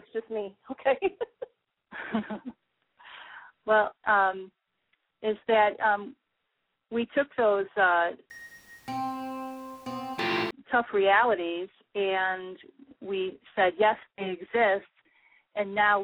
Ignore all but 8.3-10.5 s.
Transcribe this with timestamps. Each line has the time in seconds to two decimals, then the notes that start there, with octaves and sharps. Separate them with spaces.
8.31 A#6
8.88 C4 G5
9.86 B3 C4
10.19 A2 F4 G4 A4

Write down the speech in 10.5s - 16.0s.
tough realities and we said yes they exist and now